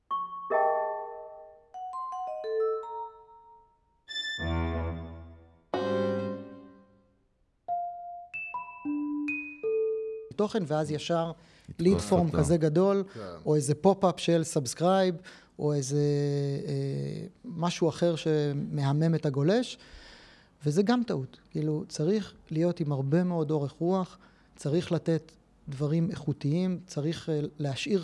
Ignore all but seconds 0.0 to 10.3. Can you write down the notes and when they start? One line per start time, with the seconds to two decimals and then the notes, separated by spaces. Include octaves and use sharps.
0.11 C#6
0.50 G#4 A#4 D#5 E5 G5 A5
1.74 F#5
1.93 C6
2.12 F#5
2.27 D#5
2.44 A4
2.60 E6
2.83 A#5
4.09 A6
4.42 E2
5.74 G#2 G3 C4 C#4 F#4 C5
7.68 F5
8.34 E7
8.54 B5
8.85 D4
9.28 D#7
9.64 A4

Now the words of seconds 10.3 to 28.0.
תוכן, ואז ישר ליד פורם. כזה גדול, כן. או איזה pop-up של subscribe, או איזה אה, משהו אחר שמהמם את הגולש. וזה גם טעות. כאילו, צריך להיות עם הרבה מאוד אורך רוח, צריך לתת דברים איכותיים, צריך אה, להשאיר